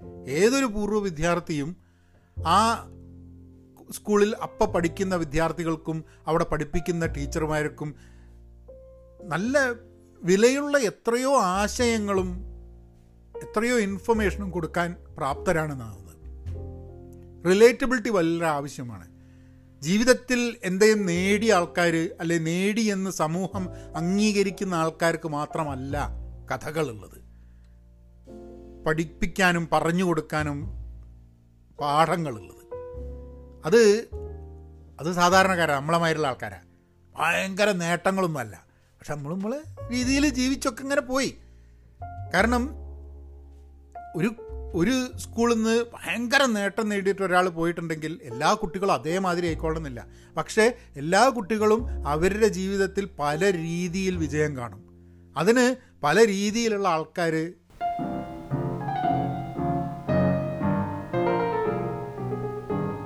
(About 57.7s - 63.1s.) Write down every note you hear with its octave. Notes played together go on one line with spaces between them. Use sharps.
F5
C2 C3 E3
D2 C3 F3
G#5
G5
F#5
F1 F2 C#3 E3 F5
D#2 C#3 F3
F#1 F#2 C#3 E3 D#5
G1 G2 D#3
A#1 A#2 F3 C5
A#4
A#4
A4
C2 A#2 F3 G#4
B1 B2 G4
G#4
G#4
A1 G2 D#3 G#4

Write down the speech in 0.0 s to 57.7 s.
ഏതൊരു പൂർവ വിദ്യാർത്ഥിയും ആ സ്കൂളിൽ അപ്പം പഠിക്കുന്ന വിദ്യാർത്ഥികൾക്കും അവിടെ പഠിപ്പിക്കുന്ന ടീച്ചർമാർക്കും നല്ല വിലയുള്ള എത്രയോ ആശയങ്ങളും എത്രയോ ഇൻഫർമേഷനും കൊടുക്കാൻ പ്രാപ്തരാണെന്നാകുന്നത് റിലേറ്റബിലിറ്റി വളരെ ആവശ്യമാണ്. ജീവിതത്തിൽ എന്തെങ്കിലും നേടിയ ആൾക്കാർ അല്ലെ നേടി എന്ന് സമൂഹം അംഗീകരിക്കുന്ന ആൾക്കാർക്ക് മാത്രമല്ല കഥകളുള്ളത്. പഠിപ്പിക്കാനും പറഞ്ഞു കൊടുക്കാനും പാഠങ്ങളുള്ളത്. അത് അത് സാധാരണക്കാരാണ് നമ്മളമാരുള്ള ആൾക്കാരാണ് ഭയങ്കര നേട്ടങ്ങളൊന്നുമല്ല. പക്ഷെ നമ്മൾ നമ്മൾ രീതിയിൽ ജീവിച്ചൊക്കെ ഇങ്ങനെ പോയി. കാരണം ഒരു ഒരു സ്കൂളിൽ നിന്ന് ഭയങ്കര നേട്ടം നേടിയിട്ട് ഒരാൾ പോയിട്ടുണ്ടെങ്കിൽ എല്ലാ കുട്ടികളും അതേമാതിരി ആയിക്കൊള്ളുന്നില്ല പക്ഷേ എല്ലാ കുട്ടികളും അവരുടെ ജീവിതത്തിൽ പല രീതിയിൽ വിജയം കാണും. അതിന് പല രീതിയിലുള്ള ആൾക്കാർ